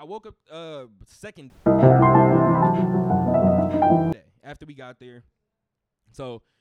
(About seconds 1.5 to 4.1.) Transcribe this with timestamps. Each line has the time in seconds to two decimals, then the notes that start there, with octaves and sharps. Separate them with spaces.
1.66 C2 D#5
1.79 E5
1.83 C3
1.90 F#5
1.99 C2 C6
2.14 C2 A5
2.31 E3
2.46 E3
2.55 B5
2.62 F#3 A5
2.78 F#3
2.94 F#3
3.10 F#2 F#5
3.25 B3 D#5
3.34 E5
3.42 F#2
3.47 D#5
3.58 D#4 E5
3.74 D#4
3.82 G5
3.90 E3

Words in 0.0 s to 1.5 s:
I woke up uh second